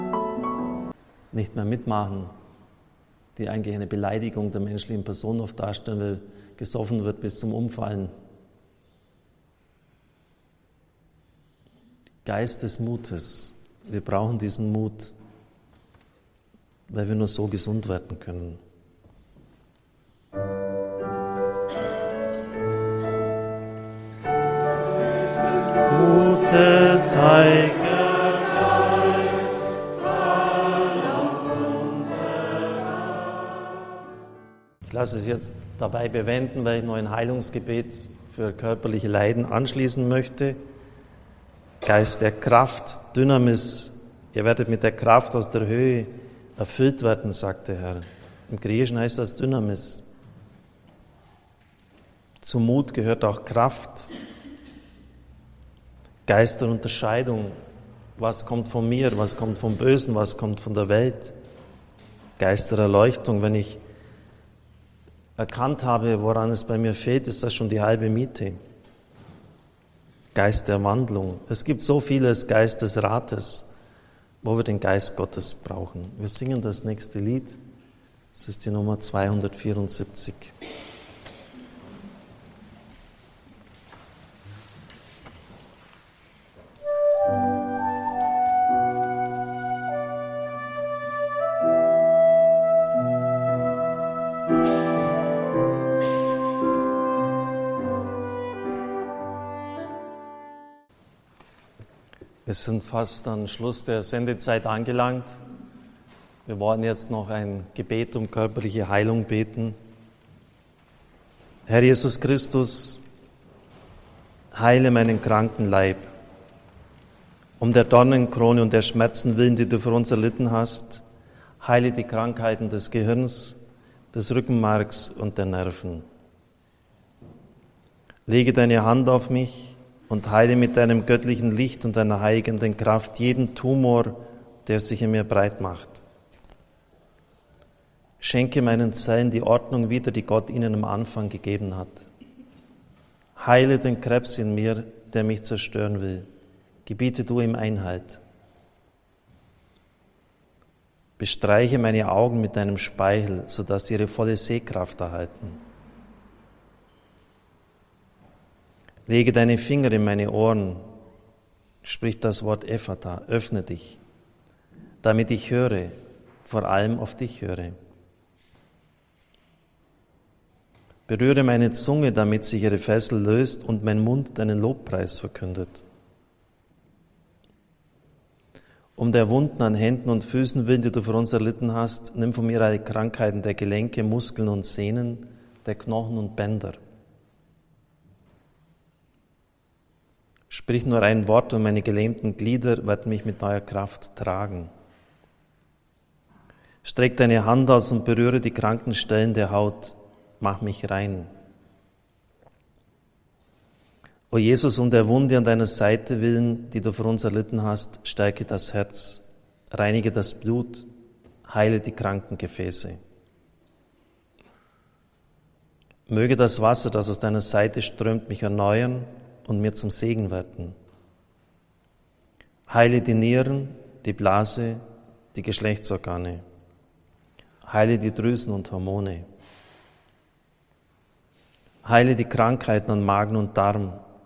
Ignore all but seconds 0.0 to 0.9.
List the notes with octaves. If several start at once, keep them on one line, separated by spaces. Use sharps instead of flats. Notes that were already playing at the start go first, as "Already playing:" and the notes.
Already playing: E2 F#3 E5 A5
A3 B5
B2
C#6
E2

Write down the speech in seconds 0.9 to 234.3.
nicht mehr mitmachen, die eigentlich eine Beleidigung der menschlichen Person oft darstellen, weil gesoffen wird bis zum Umfallen. Geist des Mutes. Wir brauchen diesen Mut, weil wir nur so gesund werden können. Mutes, Heiliger lasse es jetzt dabei bewenden, weil ich noch ein Heilungsgebet für körperliche Leiden anschließen möchte. Geist der Kraft, Dynamis, ihr werdet mit der Kraft aus der Höhe erfüllt werden, sagt der Herr. Im Griechischen heißt das Dynamis. Zum Mut gehört auch Kraft, Geist der Unterscheidung. Was kommt von mir, was kommt vom Bösen, was kommt von der Welt? Geist der Erleuchtung. Wenn ich erkannt habe, woran es bei mir fehlt, ist das schon die halbe Miete. Geist der Wandlung. Es gibt so vieles Geist des Rates, wo wir den Geist Gottes brauchen. Wir singen das nächste Lied. Das ist die Nummer 274. Wir sind fast am Schluss der Sendezeit angelangt. Wir wollen jetzt noch ein Gebet um körperliche Heilung beten. Herr Jesus Christus, heile meinen kranken Leib. Um der Dornenkrone und der Schmerzen willen, die du für uns erlitten hast, heile die Krankheiten des Gehirns, des Rückenmarks und der Nerven. Lege deine Hand auf mich und heile mit deinem göttlichen Licht und deiner heilenden Kraft jeden Tumor, der sich in mir breit macht. Schenke meinen Zellen die Ordnung wieder, die Gott ihnen am Anfang gegeben hat. Heile den Krebs in mir, der mich zerstören will. Gebiete du ihm Einheit. Bestreiche meine Augen mit deinem Speichel, sodass sie ihre volle Sehkraft erhalten. Lege deine Finger in meine Ohren, sprich das Wort Ephata, öffne dich, damit ich höre, vor allem auf dich höre. Berühre meine Zunge, damit sich ihre Fessel löst und mein Mund deinen Lobpreis verkündet. Um der Wunden an Händen und Füßen willen, die du für uns erlitten hast, nimm von mir alle Krankheiten der Gelenke, Muskeln und Sehnen, der Knochen und Bänder. Sprich nur ein Wort und meine gelähmten Glieder werden mich mit neuer Kraft tragen. Streck deine Hand aus und berühre die kranken Stellen der Haut. Mach mich rein. O Jesus, um der Wunde an deiner Seite willen, die du für uns erlitten hast, stärke das Herz, reinige das Blut, heile die kranken Gefäße. Möge das Wasser, das aus deiner Seite strömt, mich erneuern und mir zum Segen werden. Heile die Nieren, die Blase, die Geschlechtsorgane. Heile die Drüsen und Hormone. Heile die Krankheiten an Magen und Darm,